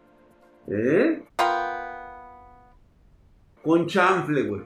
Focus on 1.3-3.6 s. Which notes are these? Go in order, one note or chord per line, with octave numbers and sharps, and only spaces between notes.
B3 F4 A#4 G5